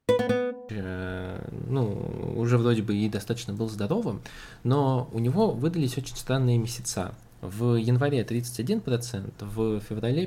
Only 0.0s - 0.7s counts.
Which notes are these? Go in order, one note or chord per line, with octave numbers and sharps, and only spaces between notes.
B4
B3
B3